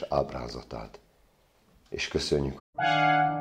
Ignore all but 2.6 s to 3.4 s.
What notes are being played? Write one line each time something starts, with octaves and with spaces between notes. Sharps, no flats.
D#3 D4 F5 F#5 G#5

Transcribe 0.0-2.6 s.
ábrázatát. És köszönjük,